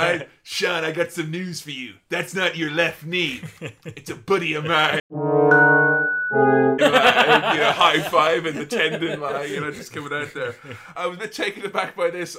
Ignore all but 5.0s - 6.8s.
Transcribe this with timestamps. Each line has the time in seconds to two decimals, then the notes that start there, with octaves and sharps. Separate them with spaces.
5.13 D3 D#3
5.51 F#6
6.32 C3 A3 G#4